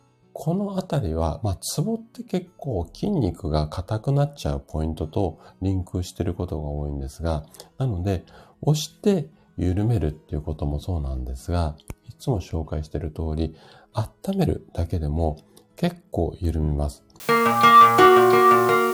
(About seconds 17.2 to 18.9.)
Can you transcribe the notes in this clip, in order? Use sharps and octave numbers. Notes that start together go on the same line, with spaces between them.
A#3
A#2
A#3
A#2
A#3 F#4
A#2
A#3
A#2
A#3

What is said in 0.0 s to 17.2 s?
このあたりは、まあ、ツボって結構筋肉が硬くなっちゃうポイントとリンクしてることが多いんですが、なので、押して緩めるっていうこともそうなんですが、いつも紹介してる通り、温めるだけでも結構緩みます。